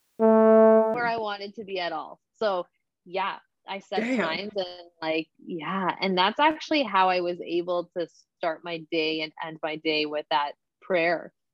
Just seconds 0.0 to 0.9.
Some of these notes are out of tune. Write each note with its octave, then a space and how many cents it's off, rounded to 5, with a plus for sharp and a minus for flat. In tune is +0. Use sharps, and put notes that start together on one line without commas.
A3 +5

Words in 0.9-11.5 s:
where I wanted to be at all. So yeah, I set Damn. times and like yeah, and that's actually how I was able to start my day and end my day with that prayer